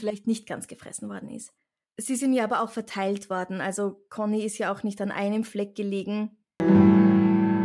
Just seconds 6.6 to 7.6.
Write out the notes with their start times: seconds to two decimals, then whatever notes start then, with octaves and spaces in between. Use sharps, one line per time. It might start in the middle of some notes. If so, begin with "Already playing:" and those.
Already playing: E3 F#3 G3
6.68 G2
6.75 A2